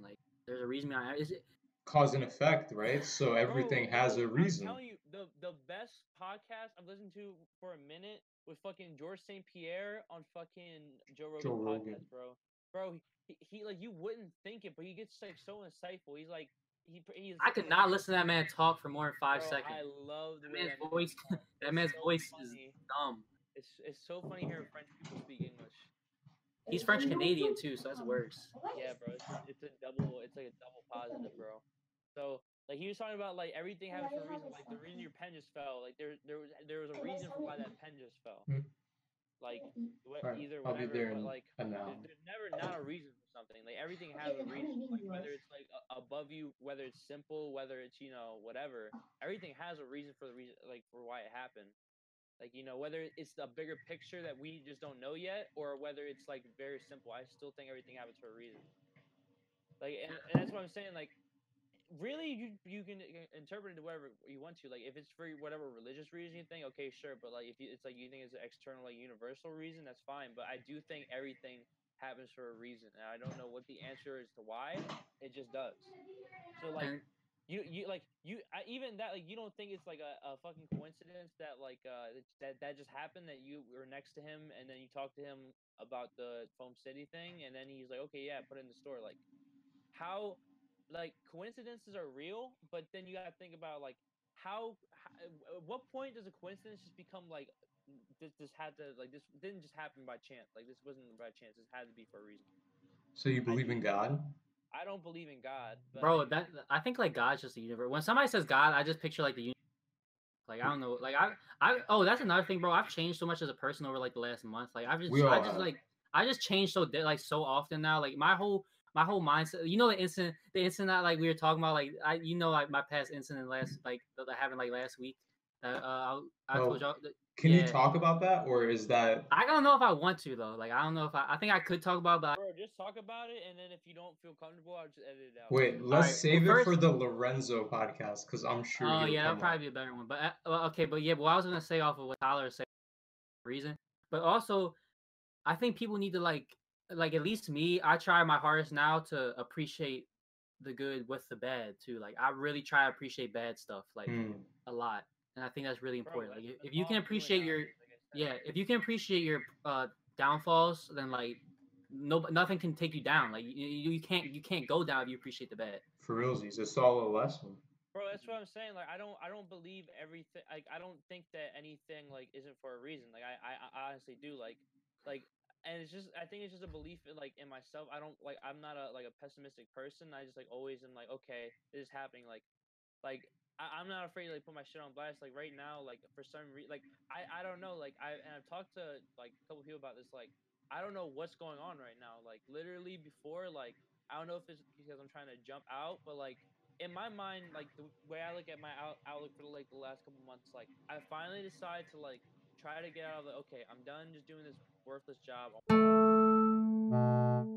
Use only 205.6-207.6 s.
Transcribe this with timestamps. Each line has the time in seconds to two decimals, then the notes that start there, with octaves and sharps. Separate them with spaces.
205.69 A3 A4
206.90 B2